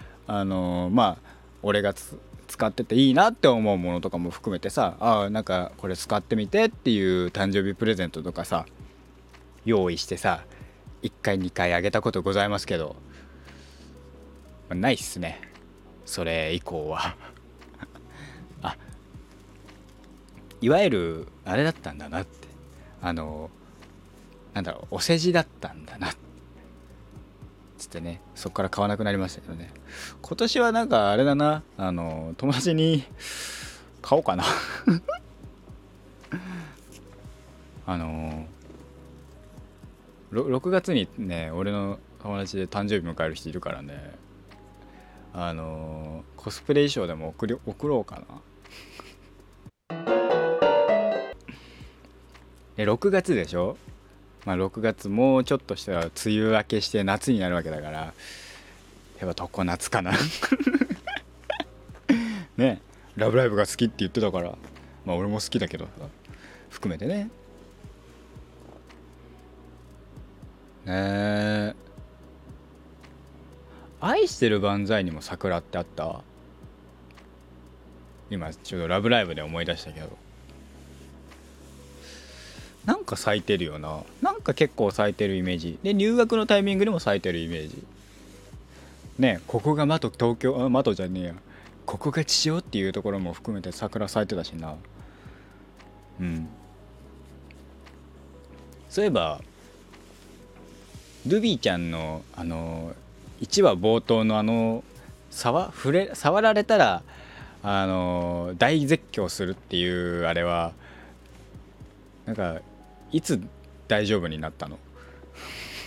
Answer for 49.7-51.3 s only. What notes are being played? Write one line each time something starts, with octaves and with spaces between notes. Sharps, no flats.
E3
A#3 B3 F4 B4 C#5
E3 F#4 B4 G#5
A#4 B4 D5 A5 A#5
G#3 E5
G4 C5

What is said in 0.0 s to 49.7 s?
あのまあ俺が使ってていいなって思うものとかも含めてさあなんかこれ使ってみてっていう誕生日プレゼントとかさ用意してさ 1回2回あげたことございますけど まないっすね。それ以降は。あいわゆるあれだったんだな。ってあのなんだろうお世辞だったんだな。っつってねそこから買わなくなりましたけどね。今年はなんかあれだなあの友達に買おうかな。あの 6月にね俺の友達で誕生日迎える人いるからね。あのコスプレ衣装でも送り送ろうかな。